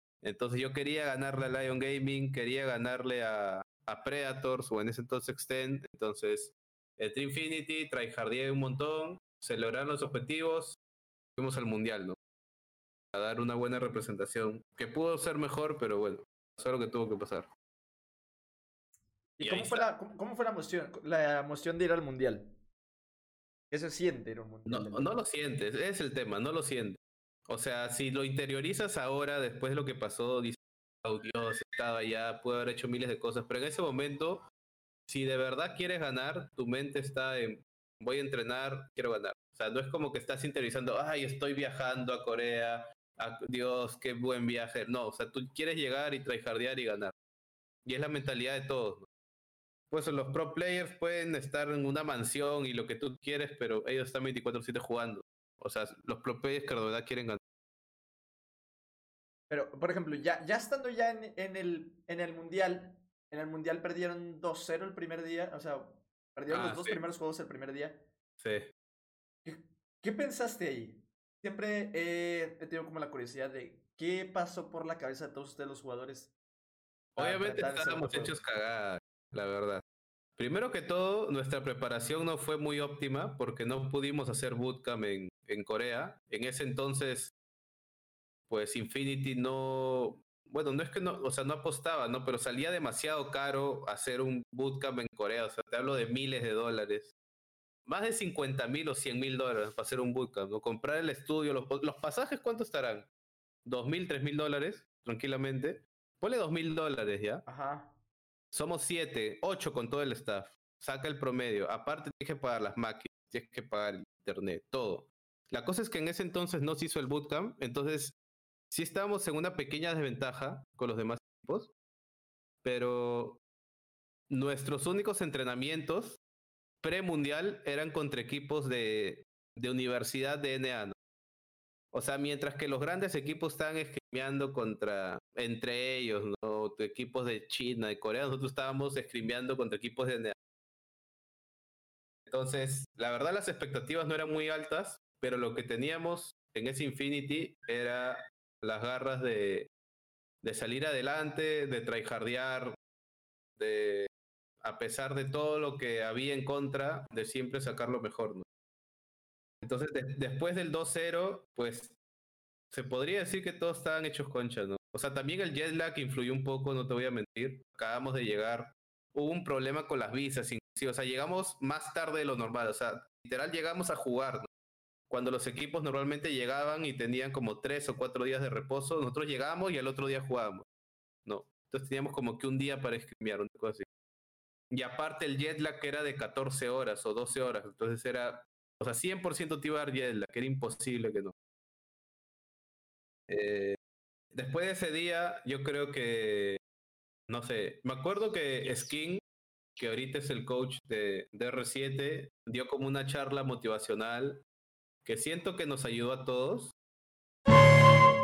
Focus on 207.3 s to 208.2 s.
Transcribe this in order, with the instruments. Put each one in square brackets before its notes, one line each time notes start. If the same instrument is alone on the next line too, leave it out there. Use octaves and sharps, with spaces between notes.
[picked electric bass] A2 D3 A3 [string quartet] C#5 C6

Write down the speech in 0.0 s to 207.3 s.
Entonces yo quería ganarle a Lion Gaming, quería ganarle a, a Predators o en ese entonces Extend. Entonces, el Infinity, tryhardé un montón, se lograron los objetivos, fuimos al mundial, ¿no? A dar una buena representación, que pudo ser mejor, pero bueno, eso lo que tuvo que pasar. ¿Y, cómo fue, la, cómo, fue la emoción, la emoción de ir al mundial? ¿Qué se siente No, no lo sientes, es el tema, no lo sientes. O sea, si lo interiorizas ahora, después de lo que pasó, dices, oh Dios, estaba allá, puedo haber hecho miles de cosas, pero en ese momento, si de verdad quieres ganar, tu mente está en, voy a entrenar, quiero ganar. O sea, no es como que estás interiorizando, ay, estoy viajando a Corea, Dios, qué buen viaje. No, o sea, tú quieres llegar y tryhardear y ganar. Y es la mentalidad de todos. ¿no? Pues los pro players pueden estar en una mansión y lo que tú quieres, pero ellos están 24/7 jugando. O sea, los pro players que de verdad quieren ganar. Pero, por ejemplo, ya, ya estando ya en, en, el, en el Mundial, en el Mundial perdieron 2-0 el primer día, o sea, perdieron los ah, dos primeros juegos el primer día. Sí. ¿Qué, pensaste ahí? Siempre he tenido como la curiosidad de qué pasó por la cabeza de todos ustedes los jugadores. Obviamente estábamos hechos cagadas la verdad. Primero que todo, nuestra preparación no fue muy óptima porque no pudimos hacer bootcamp en, en Corea. En ese entonces, pues Infinity no, bueno, no es que no, o sea, no apostaba, ¿no? Pero salía demasiado caro hacer un bootcamp en Corea. O sea, te hablo de miles de dólares. Más de 50 mil o 100 mil dólares para hacer un bootcamp, ¿no? Comprar el estudio, los, los pasajes, ¿cuánto estarán? ¿2 mil, 3 mil dólares? Tranquilamente. Ponle 2 mil dólares, ¿ya? Ajá. Somos siete, ocho con todo el staff. Saca el promedio. Aparte tienes que pagar las máquinas, tienes que pagar el internet, todo. La cosa es que en ese entonces no se hizo el bootcamp, entonces sí estábamos en una pequeña desventaja con los demás equipos, pero nuestros únicos entrenamientos premundial eran contra equipos de, de universidad de NA. O sea, mientras que los grandes equipos estaban escrimeando contra, entre ellos, ¿no? Equipos de China, de Corea, nosotros estábamos escrimeando contra equipos de. Entonces, la verdad las expectativas no eran muy altas, pero lo que teníamos en ese Infinity era las garras de, de salir adelante, de tryhardear, de, a pesar de todo lo que había en contra, de siempre sacar lo mejor, ¿no? Entonces, después del 2-0, pues se podría decir que todos estaban hechos concha, ¿no? O sea, también el jet lag influyó un poco, no te voy a mentir. Acabamos de llegar. Hubo un problema con las visas, inclusive. O sea, llegamos más tarde de lo normal. O sea, literal llegamos a jugar. ¿no? Cuando los equipos normalmente llegaban y tenían como tres o cuatro días de reposo, nosotros llegábamos y al otro día jugábamos. No. Entonces teníamos como que un día para escribir, una cosa así. Y aparte el jet lag era de 14 horas o 12 horas. Entonces era o sea, 100% te iba a dar Yedla, que era imposible que no. Eh, después de ese día, yo creo que, no sé, me acuerdo que Skin, que ahorita es el coach de, de R7, dio como una charla motivacional que siento que nos ayudó a todos.